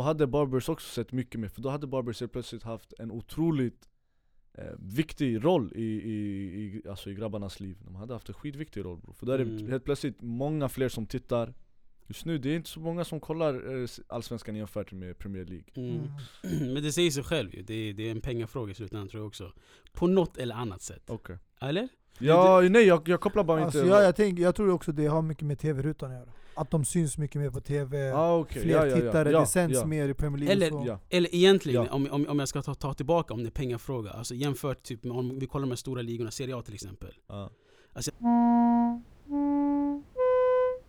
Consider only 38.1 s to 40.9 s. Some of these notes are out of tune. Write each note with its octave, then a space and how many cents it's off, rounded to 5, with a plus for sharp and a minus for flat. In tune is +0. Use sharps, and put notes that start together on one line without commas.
A#3 +25
D4 -45
B4 +40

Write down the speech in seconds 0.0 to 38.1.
hade Barbers också sett mycket mer, för då hade Barbers helt plötsligt haft en otroligt eh, viktig roll i, i, i, alltså i grabbarnas liv De hade haft en skitviktig roll bro. för då är det Mm. helt plötsligt många fler som tittar Just nu, det är inte så många som kollar eh, Allsvenskan jämfört med Premier League Mm. Mm. Men det säger sig själv ju. Det är, det är en pengafråga i slutändan tror jag också. På något eller annat sätt. Okej Eller? Ja, nej jag, jag kopplar bara Alltså, inte jag, jag, tänker, jag tror också det har mycket med tv-rutan att göra. Att de syns mycket mer på tv, ah, okay. fler ja, ja, tittare, ja. det sänds ja. mer i Premier League Eller- och så. Ja. Eller egentligen, Ja. om, om, om jag ska ta, ta tillbaka om det är pengafråga. Alltså jämfört typ med om vi kollar de här stora ligorna, Serie A till exempel. Ja. Alltså